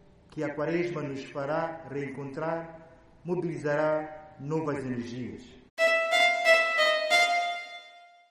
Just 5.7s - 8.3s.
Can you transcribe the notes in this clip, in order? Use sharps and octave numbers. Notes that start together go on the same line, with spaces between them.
E5
F5
E5
D#5
F5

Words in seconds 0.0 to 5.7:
que a Quaresma nos fará reencontrar mobilizará novas energias.